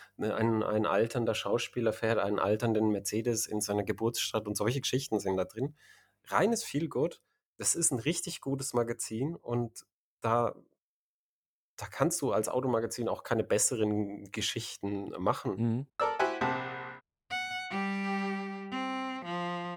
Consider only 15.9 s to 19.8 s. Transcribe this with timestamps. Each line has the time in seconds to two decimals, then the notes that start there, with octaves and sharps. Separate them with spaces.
16.00 A4 A#4 D5 E6
16.19 E4 F#4 G4 C5 F#5 G#5
16.41 A#1 C3 C5 F#5 A5
17.31 F#5
17.70 G3 G4
18.71 C4
19.25 F3